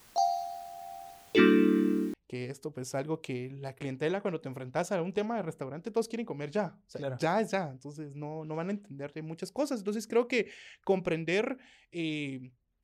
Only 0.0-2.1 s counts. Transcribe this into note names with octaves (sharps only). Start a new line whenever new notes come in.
F5 G5
G3 A#3 D4 E4 F#4 A4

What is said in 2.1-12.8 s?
Que esto pues es algo que la clientela cuando te enfrentas a un tema de restaurante todos quieren comer ya, o sea, ya es ya, entonces no, no van a entender de muchas cosas. Entonces creo que comprender... Eh,